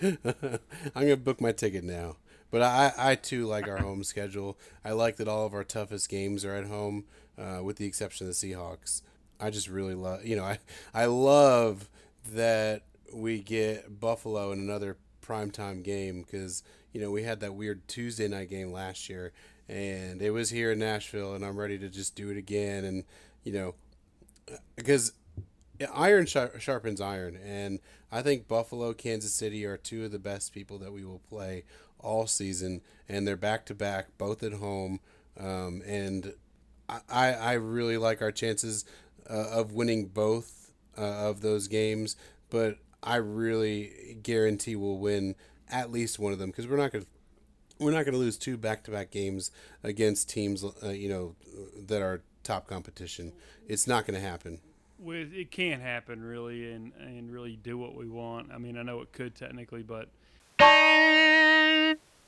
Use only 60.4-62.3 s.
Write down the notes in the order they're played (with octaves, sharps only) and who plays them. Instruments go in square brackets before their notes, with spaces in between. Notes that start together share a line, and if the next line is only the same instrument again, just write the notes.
[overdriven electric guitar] D#4 [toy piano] D5 A5 C#6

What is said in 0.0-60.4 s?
I'm going to book my ticket now. But I, I too like our home schedule. I like that all of our toughest games are at home uh, with the exception of the Seahawks. I just really love, you know, I I love that we get Buffalo in another primetime game because you know we had that weird Tuesday night game last year, and it was here in Nashville, and I'm ready to just do it again, and you know, because iron sharpens iron, and I think Buffalo, Kansas City are two of the best people that we will play all season, and they're back to back, both at home, um, and I, I really like our chances uh, of winning both uh, of those games, but I really guarantee we'll win at least one of them because we're not going to we're not going to lose two back-to-back games against teams uh, you know that are top competition. It's not going to happen. With it can't happen really, and and really do what we want. I mean, I know it could technically, but